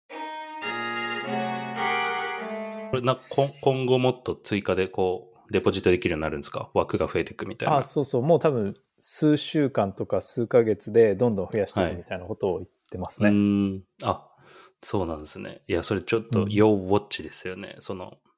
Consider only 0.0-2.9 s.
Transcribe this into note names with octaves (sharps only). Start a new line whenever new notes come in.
D#4
A#2 G#4 F6 A#6
C3 F#3 A3 F#4 G#4
G4 G#4 A#4 F#5 G5 C#6
G#3 A3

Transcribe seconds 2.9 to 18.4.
これな、今後もっと追加でこう、デポジットできるようになるんですか？枠が増えていくみたいな。あ、そうそう。もう多分、数週間とか数ヶ月でどんどん増やしていくみたいなことを言ってますうね。ーん。あ、そうなんですね。いや、それちょっとうん要ウォッチですよね。その、